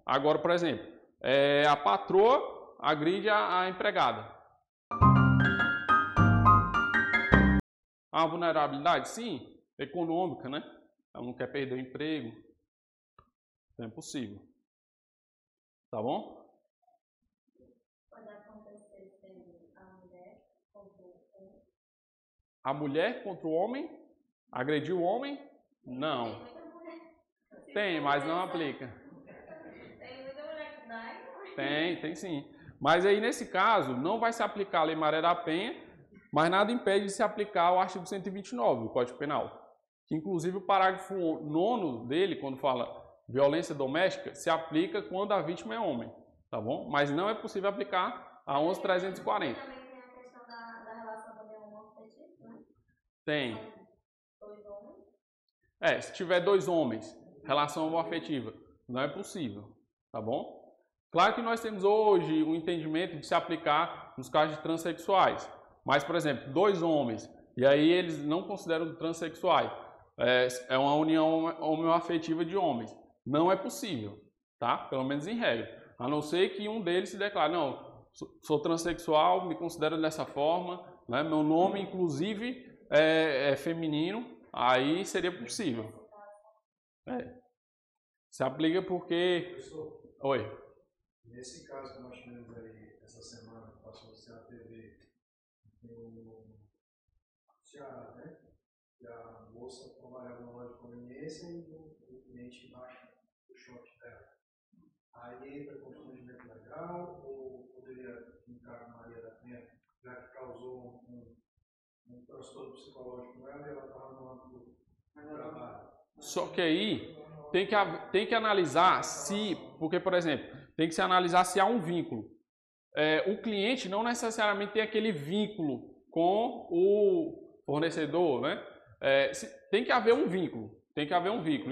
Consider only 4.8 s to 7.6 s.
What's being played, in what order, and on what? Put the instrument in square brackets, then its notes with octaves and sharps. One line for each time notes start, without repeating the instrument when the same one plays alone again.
[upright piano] D6
[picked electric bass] F2 C3 G3 C4 [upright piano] C6 D#6
[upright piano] D6 F6
G6
F6 G#6
F6 G#6
D#6 G6
[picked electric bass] G#1 G#2 F3 A#3 [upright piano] D6 F6
[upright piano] C6 D#6
D6 F6
G6 A#6
G#6 C7
[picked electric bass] C2 C3 G3 D4 [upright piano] G6 A#6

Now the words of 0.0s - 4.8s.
Agora, por exemplo, é, a patroa agride a, a empregada.